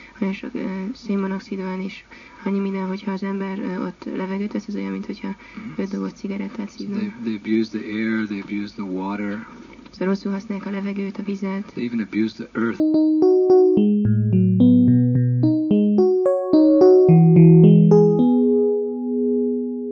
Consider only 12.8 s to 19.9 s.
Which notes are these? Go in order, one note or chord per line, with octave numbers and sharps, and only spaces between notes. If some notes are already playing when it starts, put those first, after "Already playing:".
Already playing: D#4
D#4
F#4
F#4
G#3
A2
F#3
B3
B2
B2
D#4
G#3
F#4
C#5
D#4
F#4
E3
E3
G#3
G#4
B3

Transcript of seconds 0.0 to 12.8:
olyan sok uh, szénmonoxid van, és annyi minden, hogyha az ember uh, ott levegőt vesz, az olyan, mint hogyha öt dobott cigarettát szívna. they, they abuse the air, they abuse the water, Szóval rosszul használják a levegőt, a vizet, they even abuse the earth.